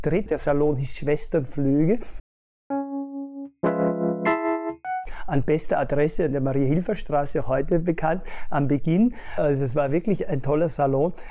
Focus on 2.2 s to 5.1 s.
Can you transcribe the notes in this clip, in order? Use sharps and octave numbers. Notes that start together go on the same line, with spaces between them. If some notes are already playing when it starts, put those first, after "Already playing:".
C#4
F3 G#3 C#4 F4 B4 E5
E4 G#4 E5 A5 C6 C7
F#5